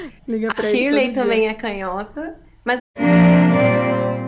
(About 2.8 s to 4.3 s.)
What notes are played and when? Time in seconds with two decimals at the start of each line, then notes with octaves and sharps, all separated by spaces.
2.98 C3 F3 A#3 D4
3.52 A#2 G3 C4 D5